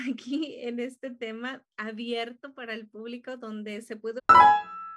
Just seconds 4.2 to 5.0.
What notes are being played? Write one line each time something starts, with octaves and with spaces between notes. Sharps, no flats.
E6
B5
G#5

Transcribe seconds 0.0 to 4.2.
aquí en este tema abierto para el público donde se puede